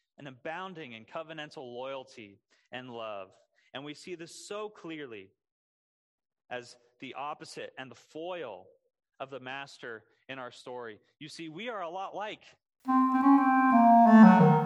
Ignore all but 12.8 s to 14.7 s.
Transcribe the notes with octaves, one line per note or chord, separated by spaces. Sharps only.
C4
C4
C#4
C4
A#3
A3
F#3
D#3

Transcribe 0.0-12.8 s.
and abounding in covenantal loyalty and love. And we see this so clearly as the opposite and the foil of the master in our story. You see, we are a lot like